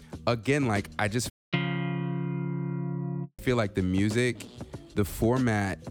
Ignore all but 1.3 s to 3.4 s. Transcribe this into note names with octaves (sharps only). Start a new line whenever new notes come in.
C#3 F3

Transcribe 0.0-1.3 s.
again, like I just